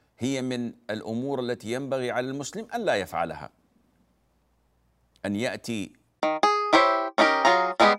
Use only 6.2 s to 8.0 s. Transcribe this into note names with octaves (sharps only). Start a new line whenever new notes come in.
D#3
G#4
E4 G4 C5 C#5 E5
C#4 D#4 F4 G4 A#4
F#3 F4 G#4 A#5
G3 G#3 B3 G4 G#4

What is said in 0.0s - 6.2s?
هي من الأمور التي ينبغي على المسلم أن لا يفعلها. أن يأتي